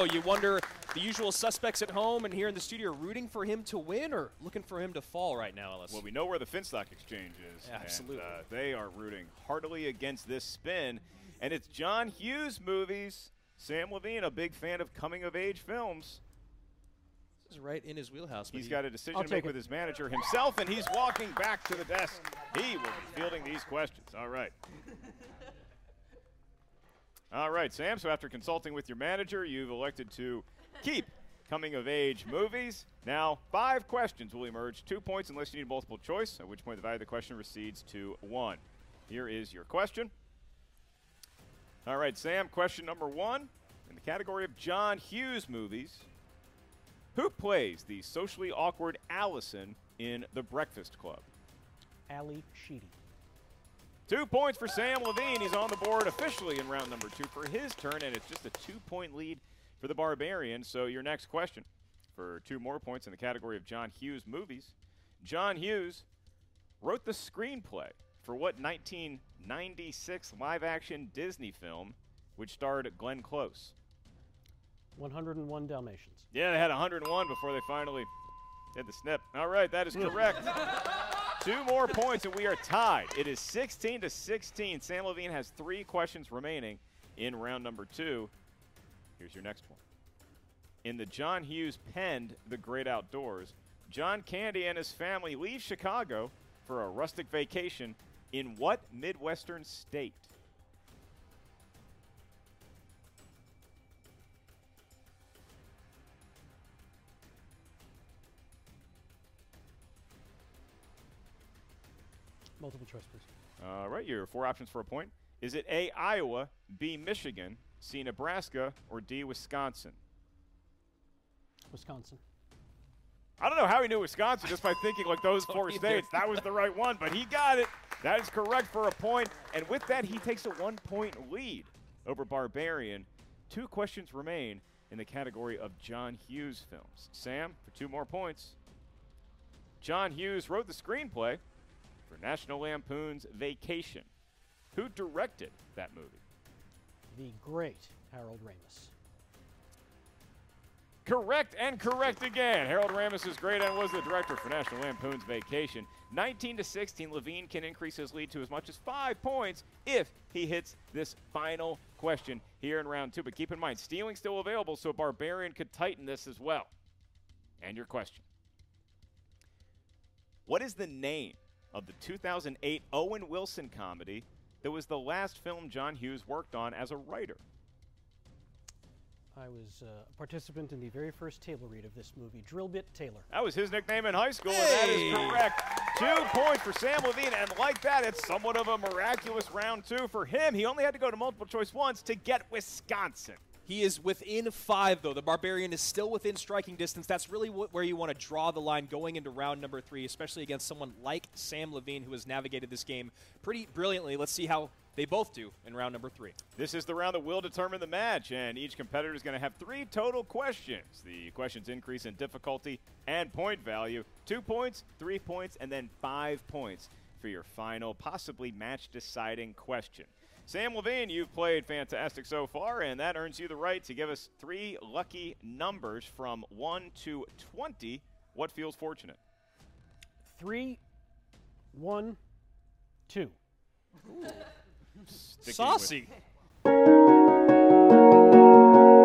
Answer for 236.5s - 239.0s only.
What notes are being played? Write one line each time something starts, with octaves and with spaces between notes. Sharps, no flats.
C#4 A#4 C#5
D#4
F#4 C#5
D#4
F#4 C#5
F#3
A#3 F#4 C#5
F#3
A#3 F#4 C#5
A#3
C#4 F#4 C#5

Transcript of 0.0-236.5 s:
You wonder the usual suspects at home and here in the studio are rooting for him to win or looking for him to fall right now, Ellis. Well, we know where the Finstock Exchange is. Yeah, absolutely. And, uh, they are rooting heartily against this spin. And it's John Hughes movies. Sam Levine, a big fan of coming of age films. This is right in his wheelhouse. but He's he- got a decision I'll to make it. with his manager himself, and he's walking back to the desk. He will be fielding these questions. All right. All right, Sam. So after consulting with your manager, you've elected to keep coming of age movies. Now, five questions will emerge. Two points unless you need multiple choice, at which point the value of the question recedes to one. Here is your question. All right, Sam. Question number one in the category of John Hughes movies. Who plays the socially awkward Allison in The Breakfast Club? Ally Sheedy. Two points for Sam Levine. He's on the board officially in round number two for his turn, and it's just a two point lead for the Barbarian. So, your next question for two more points in the category of John Hughes movies. John Hughes wrote the screenplay for what 1996 live action Disney film which starred Glenn Close? 101 Dalmatians. Yeah, they had 101 before they finally did the snip. All right, that is correct. Two more points and we are tied. It is 16 to 16. Sam Levine has three questions remaining in round number two. Here's your next one. In the John Hughes penned The Great Outdoors, John Candy and his family leave Chicago for a rustic vacation in what Midwestern state? Multiple choice, please. All right, your four options for a point. Is it A, Iowa, B, Michigan, C, Nebraska, or D, Wisconsin? Wisconsin. I don't know how he knew Wisconsin just by thinking like those four states. That was the right one, but he got it. That is correct for a point. And with that, he takes a one point lead over Barbarian. Two questions remain in the category of John Hughes films. Sam, for two more points. John Hughes wrote the screenplay for National Lampoon's Vacation. Who directed that movie? The great Harold Ramis. Correct and correct again. Harold Ramis is great and was the director for National Lampoon's Vacation. 19 to 16, Levine can increase his lead to as much as five points if he hits this final question here in round two. But keep in mind, stealing still available, so Barbarian could tighten this as well. And your question: What is the name of the 2008 Owen Wilson comedy that was the last film John Hughes worked on as a writer? I was uh, a participant in the very first table read of this movie, Drillbit Taylor. That was his nickname in high school, and that is correct. Two points for Sam Levine, and like that, it's somewhat of a miraculous round two for him. He only had to go to multiple choice once to get Wisconsin. He is within five, though. The Barbarian is still within striking distance. That's really wh- where you want to draw the line going into round number three, especially against someone like Sam Levine, who has navigated this game pretty brilliantly. Let's see how they both do in round number three. This is the round that will determine the match, and each competitor is going to have three total questions. The questions increase in difficulty and point value two points, three points, and then five points. for your final, possibly match deciding question. Sam Levine, you've played fantastic so far, and that earns you the right to give us three lucky numbers from 1 to 20. What feels fortunate? Three, one, two. Sticking Saucy.